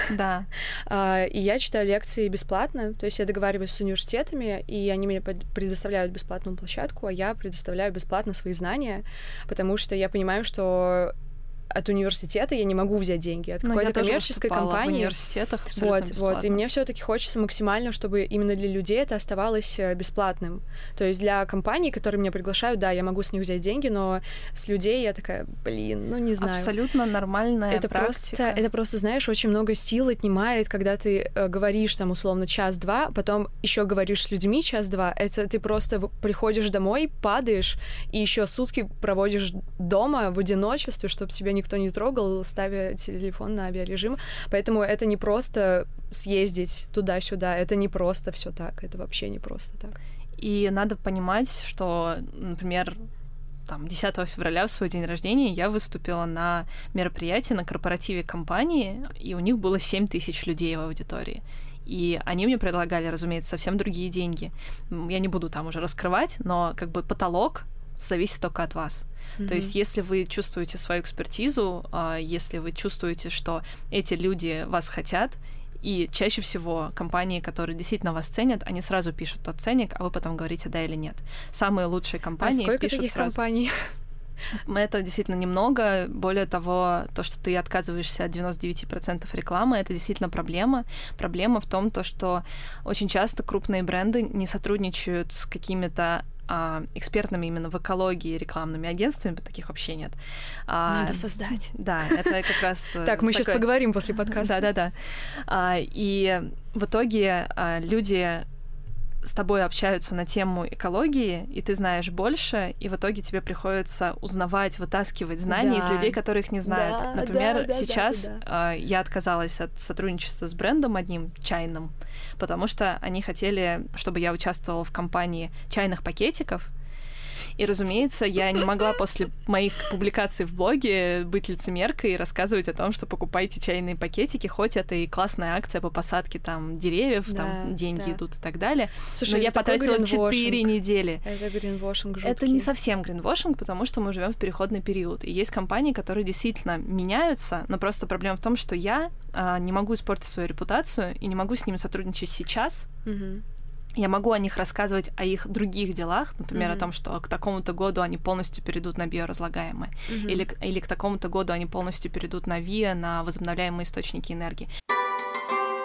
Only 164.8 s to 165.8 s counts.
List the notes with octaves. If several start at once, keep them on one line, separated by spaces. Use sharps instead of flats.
G4 B4 D5 B5
B5
C6
G4 C5 C6